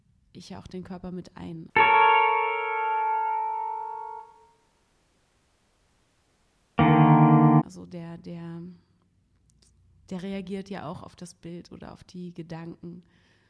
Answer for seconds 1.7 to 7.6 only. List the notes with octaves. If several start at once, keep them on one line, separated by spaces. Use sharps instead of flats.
A4 A#4 C#5
D3 D#3 A#3